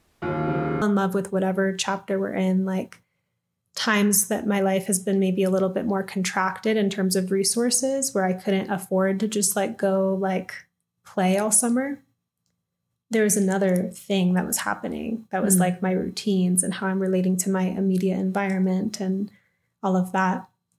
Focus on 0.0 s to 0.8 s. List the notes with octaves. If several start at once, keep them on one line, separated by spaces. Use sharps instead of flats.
D#2 F4
C#3 F3